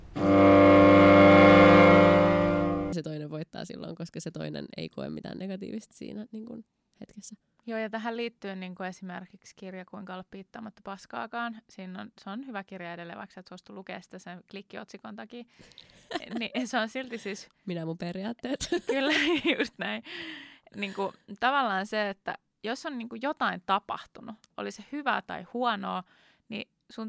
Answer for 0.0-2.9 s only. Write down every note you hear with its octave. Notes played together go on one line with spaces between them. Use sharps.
G2 F3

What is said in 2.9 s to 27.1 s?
se toinen voittaa silloin, koska se toinen ei koe mitään negatiivista siinä niin kun hetkessä. Joo, ja tähän liittyy niin kuin esimerkiksi kirja Kuinka olla piittaamatta paskaakaan. Siinä on, se on hyvä kirja edelleen, vaikka et suostu lukea sitä sen klikkiotsikon takia. niin se on silti siis Minä mun periaatteet. Kyllä, just näin. Niin kuin, tavallaan se, että jos on niin kuin jotain tapahtunut, oli se hyvää tai huonoa, niin sun